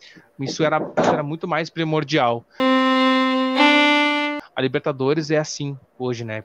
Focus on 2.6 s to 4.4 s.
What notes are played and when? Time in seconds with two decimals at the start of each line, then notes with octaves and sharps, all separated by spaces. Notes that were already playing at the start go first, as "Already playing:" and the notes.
Already playing: C4
3.56 D4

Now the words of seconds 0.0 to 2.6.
Isso era, era muito mais primordial.